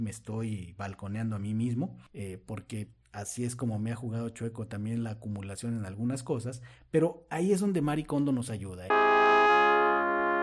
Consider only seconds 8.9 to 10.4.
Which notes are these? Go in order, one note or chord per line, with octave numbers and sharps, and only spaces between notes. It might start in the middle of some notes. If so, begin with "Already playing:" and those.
Already playing: G#3 C4 E4 G4 G#4
G#3 C#4 F4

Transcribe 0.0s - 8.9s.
me estoy balconeando a mí mismo, eh, porque así es como me ha jugado chueco también la acumulación en algunas cosas, pero ahí es donde Mari Kondo nos ayuda.